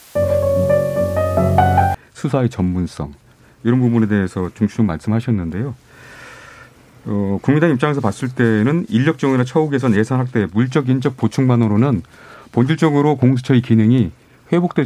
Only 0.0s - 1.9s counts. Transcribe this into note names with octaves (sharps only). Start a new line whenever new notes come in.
F#1 D5
C#5
D5
C#5
F#2 C#3
D5
F#1 D5
D#5
F#2 C#3 E5
F#5
G5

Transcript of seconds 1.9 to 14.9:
수사의 전문성 이런 부분에 대해서 중추 말씀하셨는데요. 어, 국민당 입장에서 봤을 때는 인력 지원이나 처우 개선, 예산 확대, 물적 인적 보충만으로는 본질적으로 공수처의 기능이 회복될